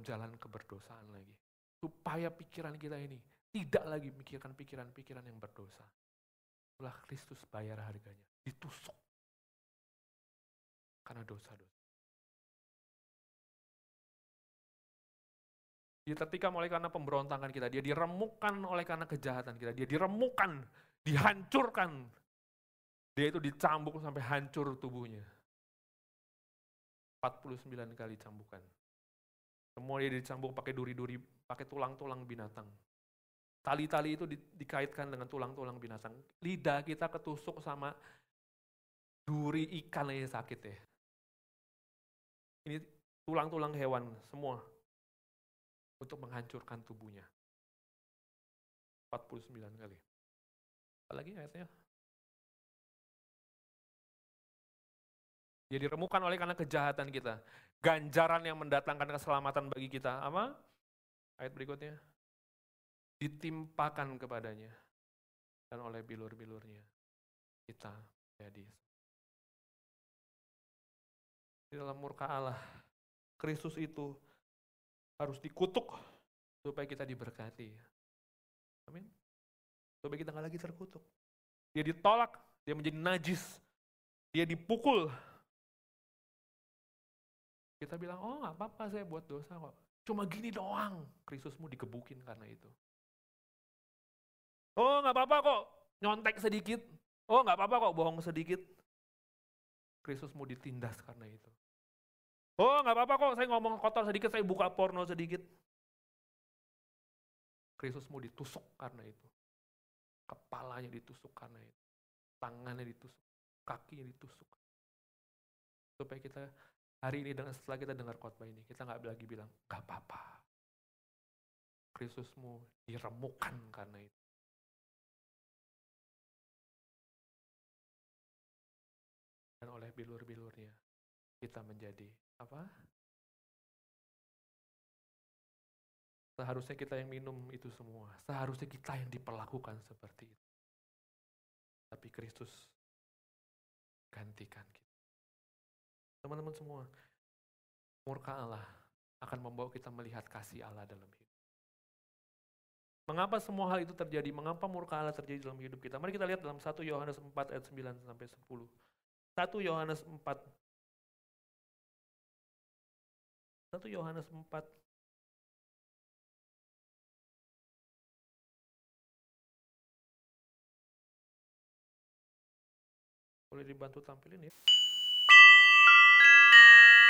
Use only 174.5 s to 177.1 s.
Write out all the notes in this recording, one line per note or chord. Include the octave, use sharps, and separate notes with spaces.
F#7
D6 B6 E7 G7
F6
G#6 E7
A#6 F#7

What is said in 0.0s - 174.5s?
jalan keberdosaan lagi. Supaya pikiran kita ini tidak lagi memikirkan pikiran-pikiran yang berdosa. Itulah Kristus bayar harganya. Ditusuk. Karena dosa-dosa. Dia tertikam oleh karena pemberontakan kita. Dia diremukkan oleh karena kejahatan kita. Dia diremukkan, dihancurkan. Dia itu dicambuk sampai hancur tubuhnya. 49 kali cambukan. Semua dia dicambuk pakai duri-duri, pakai tulang-tulang binatang. Tali-tali itu di, dikaitkan dengan tulang-tulang binatang. Lidah kita ketusuk sama duri ikan aja sakit ya. Ini tulang-tulang hewan semua untuk menghancurkan tubuhnya. 49 kali. Apalagi ayatnya? Dia diremukan oleh karena kejahatan kita. Ganjaran yang mendatangkan keselamatan bagi kita. Apa? Ayat berikutnya. Ditimpakan kepadanya. Dan oleh bilur-bilurnya. Kita jadi. Di dalam murka Allah. Kristus itu harus dikutuk supaya kita diberkati. Amin. Supaya kita nggak lagi terkutuk. Dia ditolak, dia menjadi najis, dia dipukul. Kita bilang, oh nggak apa-apa saya buat dosa kok. Cuma gini doang, Kristusmu dikebukin karena itu. Oh nggak apa-apa kok, nyontek sedikit. Oh nggak apa-apa kok, bohong sedikit. Kristusmu ditindas karena itu. Oh nggak apa-apa kok, saya ngomong kotor sedikit, saya buka porno sedikit. Kristusmu ditusuk karena itu. Kepalanya ditusuk karena itu. Tangannya ditusuk. Kakinya ditusuk. Supaya kita hari ini dengan setelah kita dengar khotbah ini, kita nggak lagi bilang, nggak apa-apa. Kristusmu diremukan karena itu. Dan oleh bilur-bilurnya, kita menjadi apa? Seharusnya kita yang minum itu semua. Seharusnya kita yang diperlakukan seperti itu. Tapi Kristus gantikan kita. Teman-teman semua, murka Allah akan membawa kita melihat kasih Allah dalam hidup. Mengapa semua hal itu terjadi? Mengapa murka Allah terjadi dalam hidup kita? Mari kita lihat dalam 1 Yohanes 4 ayat 9 sampai 10. 1 Yohanes 4 1 Yohanes 4 Boleh dibantu tampilin